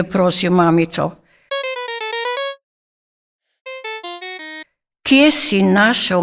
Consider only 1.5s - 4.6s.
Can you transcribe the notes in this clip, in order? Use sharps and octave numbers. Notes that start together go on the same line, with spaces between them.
C#5
C5
B4
A#4
A4
A#4
B4
C#5
C5
A4
F4
F#4
D#4